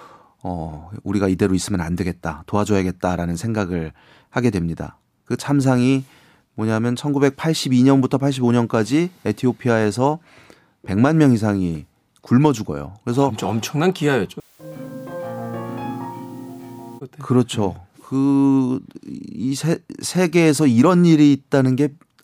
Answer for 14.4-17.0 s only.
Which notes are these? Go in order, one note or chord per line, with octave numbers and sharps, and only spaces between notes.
D#3 C5
C5
C3
C5
C3
F3 C5
A#2
A#2
F3 C#5
C3
G#5
C3
F3 A#5
C3
C3
F3
A#2
A#2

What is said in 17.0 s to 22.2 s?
그때. 그렇죠. 네. 그이 세계에서 이런 일이 있다는 게